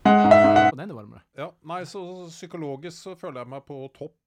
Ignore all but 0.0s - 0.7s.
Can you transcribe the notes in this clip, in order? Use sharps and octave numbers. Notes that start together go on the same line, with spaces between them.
G#3 F#5
G#2
E5
G#2
F#5